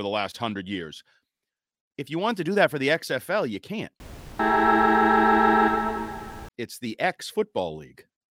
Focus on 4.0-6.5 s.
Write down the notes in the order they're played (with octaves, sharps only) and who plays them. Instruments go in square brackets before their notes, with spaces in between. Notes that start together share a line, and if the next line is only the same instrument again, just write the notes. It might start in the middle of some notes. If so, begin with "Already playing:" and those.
[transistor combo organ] A3 E4 G4 G#4 A#5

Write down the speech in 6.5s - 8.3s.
It's the X Football League.